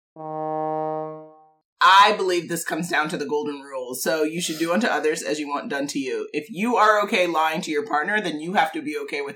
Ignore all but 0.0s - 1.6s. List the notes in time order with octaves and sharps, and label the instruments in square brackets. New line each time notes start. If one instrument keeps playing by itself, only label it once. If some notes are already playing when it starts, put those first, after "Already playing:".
[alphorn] D#3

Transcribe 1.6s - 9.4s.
I believe this comes down to the golden rule. So you should do unto others as you want done to you. If you are okay lying to your partner, then you have to be okay with